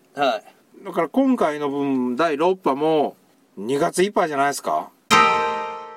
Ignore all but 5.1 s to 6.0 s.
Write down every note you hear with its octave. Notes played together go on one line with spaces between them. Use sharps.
G4 A4 A#4 C5 D#5 G5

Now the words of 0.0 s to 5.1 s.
う。はい。だから今回の分、第6波も、2月いっぱいじゃないですか？